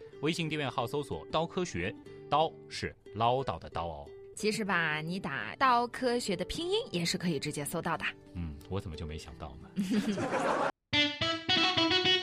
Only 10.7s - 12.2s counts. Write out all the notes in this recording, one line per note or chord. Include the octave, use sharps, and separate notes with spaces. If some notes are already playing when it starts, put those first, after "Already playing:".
D4
E4
F#4
E4
F#4
E4
F#4
F#4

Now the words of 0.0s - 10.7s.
微信订阅号搜索“刀科学”，刀是唠叨的刀哦。其实吧，你打“刀科学”的拼音也是可以直接搜到的。嗯，我怎么就没想到呢？